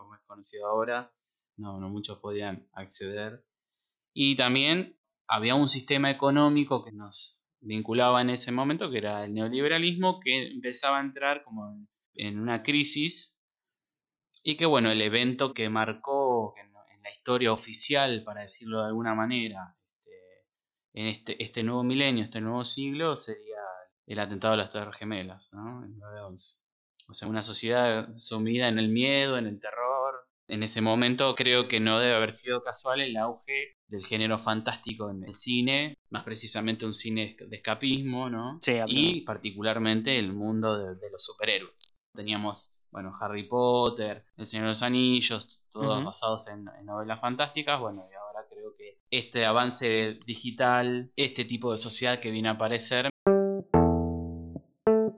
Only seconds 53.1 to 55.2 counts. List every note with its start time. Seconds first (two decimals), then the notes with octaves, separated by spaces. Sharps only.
53.27 G3
53.74 E2 A4
54.87 A3